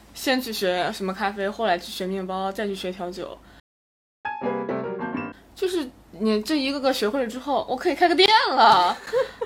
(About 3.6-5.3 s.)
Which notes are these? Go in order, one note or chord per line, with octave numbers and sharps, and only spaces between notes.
G#5 A5 G#6 D#7
C3 G3 A#3 G#4 B4
C3 G3 A3
F#3 G3 A#4
G#1 F#3 A#3 A5 G6
G#1 G2 A#3 E7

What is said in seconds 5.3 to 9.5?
就是你这一个个学会了之后，我可以开个店了。